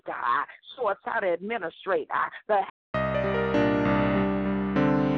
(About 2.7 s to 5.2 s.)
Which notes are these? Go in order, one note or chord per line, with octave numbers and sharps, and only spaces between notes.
C2 D#5
D5
G3
A#4
A#2 D4
C2
G3
G3
D3 C4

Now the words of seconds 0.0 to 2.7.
God. Show us how to administrate the